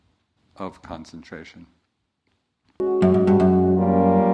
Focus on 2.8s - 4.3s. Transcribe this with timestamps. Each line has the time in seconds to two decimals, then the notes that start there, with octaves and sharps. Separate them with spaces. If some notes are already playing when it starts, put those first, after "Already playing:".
Already playing: G#3 C#4 F#4
3.02 F#2
3.14 G#2
3.27 G2
3.40 F#2
3.76 G3 A#3 C#4 F4 A#4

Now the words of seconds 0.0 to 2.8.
of concentration.